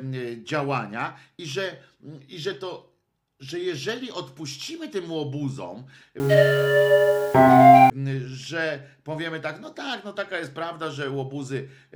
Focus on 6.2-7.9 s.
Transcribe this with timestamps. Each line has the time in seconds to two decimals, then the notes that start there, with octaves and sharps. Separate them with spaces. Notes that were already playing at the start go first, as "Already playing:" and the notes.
Already playing: C#3
6.29 D#5
6.36 D5
7.34 C3 E5
7.48 F#5
7.59 F5
7.73 G5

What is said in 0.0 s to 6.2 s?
działania i że, i że to że jeżeli odpuścimy tym łobuzom,